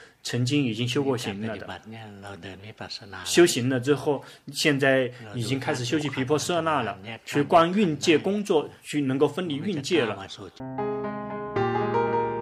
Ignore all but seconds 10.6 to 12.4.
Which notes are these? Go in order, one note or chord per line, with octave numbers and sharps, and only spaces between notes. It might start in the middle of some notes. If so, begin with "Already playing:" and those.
Already playing: C3
G#3 G#4
G#3
G#3
A#2 G4
G#4
G#3
A#4
G#3
A#4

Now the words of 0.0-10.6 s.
曾经已经修过行了的，修行了之后，现在已经开始修习皮婆舍那了，去观运界工作，去能够分离运界了，